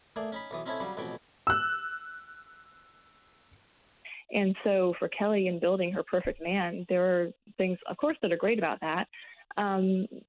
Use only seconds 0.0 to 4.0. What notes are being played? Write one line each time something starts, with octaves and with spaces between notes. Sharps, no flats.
A3 A#3 G#4 D5
C#4 D#4 B5
B1 E3 D#6
C4 C#4 D#4 E4 A4 C#5
C#3 F#3 G3
A1 F2 B2 G5 G#5
E6 F#6